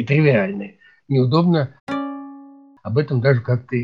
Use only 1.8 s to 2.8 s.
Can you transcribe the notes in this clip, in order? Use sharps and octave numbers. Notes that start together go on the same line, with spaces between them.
C#4 D5